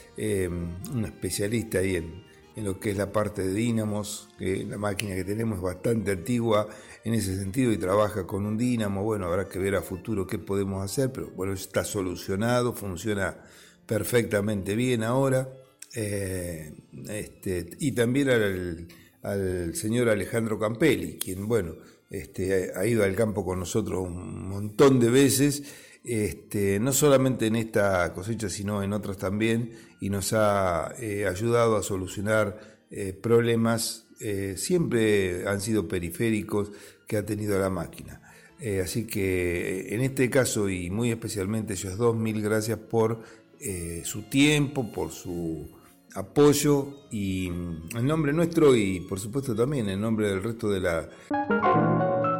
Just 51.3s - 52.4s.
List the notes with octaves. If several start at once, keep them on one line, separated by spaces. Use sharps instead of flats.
D4 G#5
G#3 A#4 F6
F#4 C5 F5 F#5 C6 C#6
A#2 E3 A3 D4
C#5 F#5
E6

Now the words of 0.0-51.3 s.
un especialista ahí en, en lo que es la parte de dínamos, que la máquina que tenemos es bastante antigua en ese sentido y trabaja con un dínamo, bueno, habrá que ver a futuro qué podemos hacer, pero bueno, está solucionado, funciona perfectamente bien ahora. Eh, este, y también al, señor Alejandro Campelli, quien, bueno, este, ha ido al campo con nosotros un montón de veces este, no solamente en esta cosecha, sino en otras también, y nos ha eh, ayudado a solucionar eh, problemas, eh, siempre han sido periféricos que ha tenido la máquina. así que en este caso y muy especialmente ellos dos, mil gracias por su tiempo, por su apoyo y en nombre nuestro y por supuesto también en nombre del resto de la